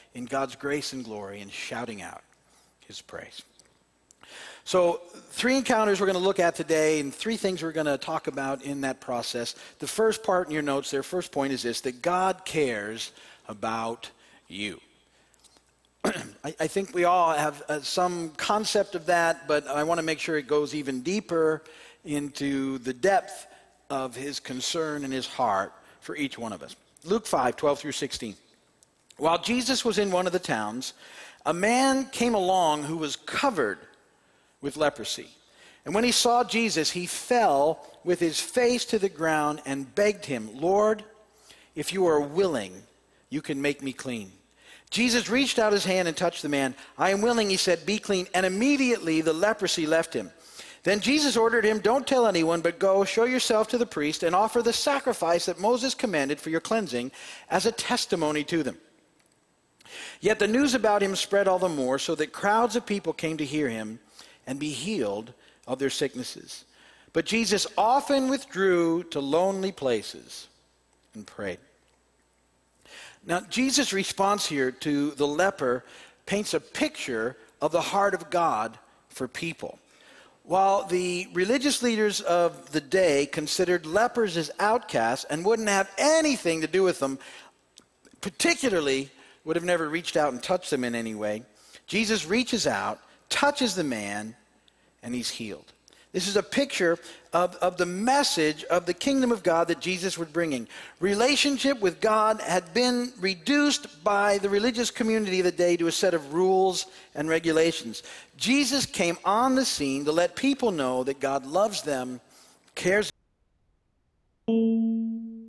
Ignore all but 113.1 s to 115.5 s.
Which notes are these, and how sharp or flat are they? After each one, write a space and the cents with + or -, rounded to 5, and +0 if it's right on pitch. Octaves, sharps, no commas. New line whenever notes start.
A3 +45